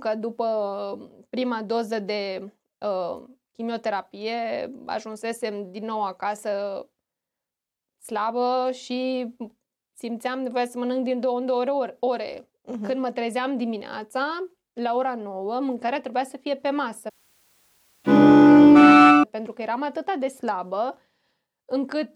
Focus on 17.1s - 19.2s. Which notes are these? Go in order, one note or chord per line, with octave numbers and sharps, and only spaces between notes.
C#2 G#3 D4 B4
F#5 D6 E6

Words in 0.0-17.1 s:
că după prima doză de uh, chimioterapie ajunsesem din nou acasă slabă și simțeam nevoia să mănânc din două în două ore. ore. Mhm. Când mă trezeam dimineața, la ora 9, mâncarea trebuia să fie pe masă,